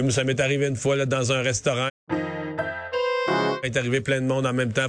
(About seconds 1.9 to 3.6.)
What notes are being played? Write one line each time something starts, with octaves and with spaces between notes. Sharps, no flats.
F2 D#3 F3 D#4
F2 E5 G6
B4 C5 F7
C#3 E3 F3 G#3 E4 F#4 C#6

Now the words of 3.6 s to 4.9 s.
Il est arrivé plein de monde en même temps.